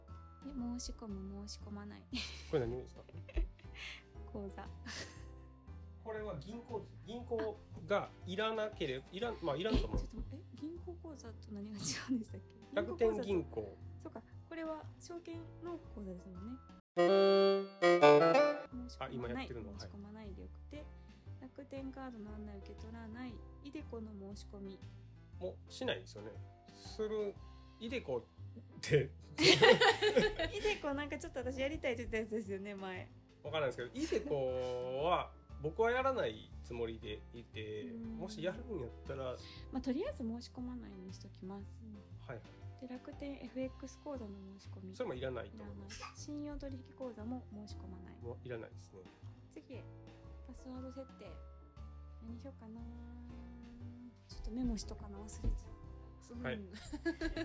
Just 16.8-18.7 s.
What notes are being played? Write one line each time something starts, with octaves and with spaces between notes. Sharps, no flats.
F3
G3
F3
D3
E3
C4
D4